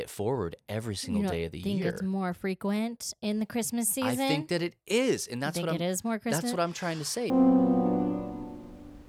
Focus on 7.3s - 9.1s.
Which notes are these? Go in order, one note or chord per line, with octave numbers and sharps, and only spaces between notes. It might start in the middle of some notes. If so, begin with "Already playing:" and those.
Already playing: A#2 F#3 B3 C4
D4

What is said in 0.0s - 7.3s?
it forward every single day of the think year. it's more frequent in the Christmas season? I think that it is, and that's what I'm. it is more Christmas. That's what I'm trying to say.